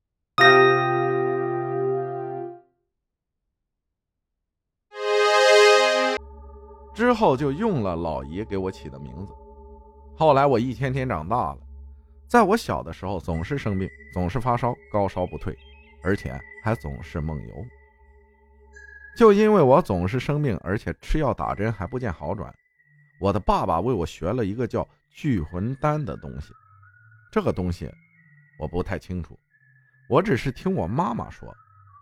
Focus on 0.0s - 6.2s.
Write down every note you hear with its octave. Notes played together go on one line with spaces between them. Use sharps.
C3 F4 G4 D#6 A#6
G#4 C5 D#5
C4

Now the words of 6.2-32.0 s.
之后就用了老姨给我起的名字。后来我一天天长大了，在我小的时候总是生病，总是发烧，高烧不退，而且还总是梦游。就因为我总是生病，而且吃药打针还不见好转，我的爸爸为我学了一个叫聚魂丹的东西。这个东西我不太清楚，我只是听我妈妈说，